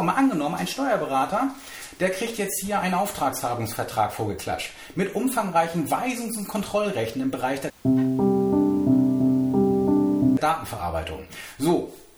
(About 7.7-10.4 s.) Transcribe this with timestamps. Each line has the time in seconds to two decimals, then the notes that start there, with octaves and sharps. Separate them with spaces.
7.85 C3
8.19 G3
8.52 D4
8.86 C3
9.20 C3
9.54 G3
9.87 D4
10.22 C3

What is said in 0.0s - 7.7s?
Mal angenommen, ein Steuerberater, der kriegt jetzt hier einen Auftragsverarbeitungsvertrag vorgeklatscht mit umfangreichen Weisungs- und Kontrollrechten im Bereich der